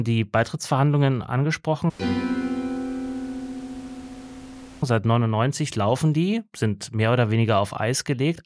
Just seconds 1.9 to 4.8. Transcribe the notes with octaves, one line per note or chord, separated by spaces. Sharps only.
B3 C4 F4 G4 B4